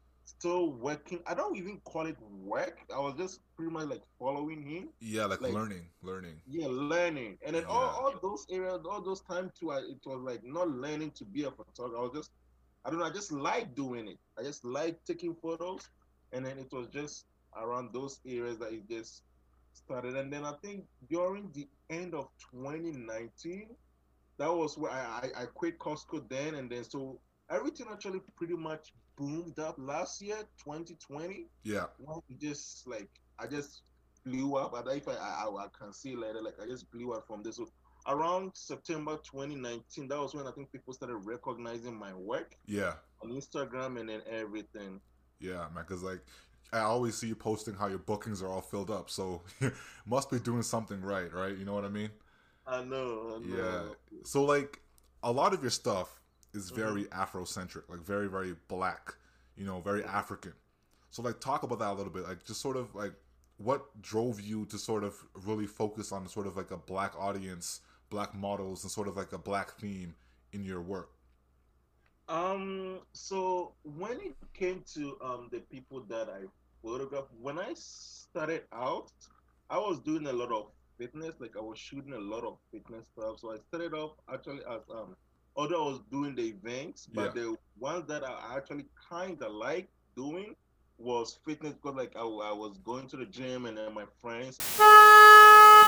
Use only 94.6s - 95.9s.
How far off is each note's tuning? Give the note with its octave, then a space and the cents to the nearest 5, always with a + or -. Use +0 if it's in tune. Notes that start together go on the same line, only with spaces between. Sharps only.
G#4 +40